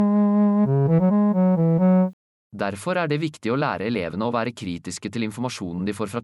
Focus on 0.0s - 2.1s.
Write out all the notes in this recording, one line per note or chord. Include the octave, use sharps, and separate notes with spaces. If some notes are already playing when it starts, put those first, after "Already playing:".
Already playing: G#3
C#3
E3
F#3
G#3
F#3
E3
F#3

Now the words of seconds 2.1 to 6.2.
Derfor er det viktig å lære elevene å være kritiske til informasjonen de får fra